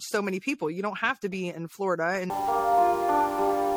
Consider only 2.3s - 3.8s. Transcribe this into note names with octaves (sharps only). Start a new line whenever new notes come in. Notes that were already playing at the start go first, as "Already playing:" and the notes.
Already playing: G3 D4
A#3
F4
D4
G3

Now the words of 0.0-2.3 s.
so many people. You don't have to be in Florida and